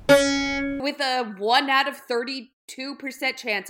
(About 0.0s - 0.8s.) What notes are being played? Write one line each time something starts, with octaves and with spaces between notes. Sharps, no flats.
C#4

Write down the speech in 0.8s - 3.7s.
with a one out of thirty two percent chance